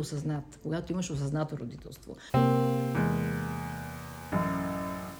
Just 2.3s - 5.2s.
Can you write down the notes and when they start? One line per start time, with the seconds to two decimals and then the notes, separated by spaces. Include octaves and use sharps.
2.34 C3 A#3 C4
2.95 E2 G#3
4.32 A1 F#2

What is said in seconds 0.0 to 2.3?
осъзнат, когато имаш осъзнато родителство.